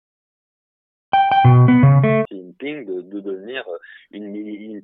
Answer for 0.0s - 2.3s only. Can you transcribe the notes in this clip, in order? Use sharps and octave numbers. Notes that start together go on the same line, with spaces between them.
G5
G5
B2
B3
C#3
A3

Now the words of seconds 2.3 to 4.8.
Xi Jinping de, de devenir une, une,